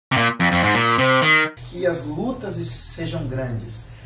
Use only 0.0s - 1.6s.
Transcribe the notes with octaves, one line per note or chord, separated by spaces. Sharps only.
C3
A#2
F2
F2
G#2
A#2
C3
D#3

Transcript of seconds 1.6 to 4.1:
que as lutas sejam grandes,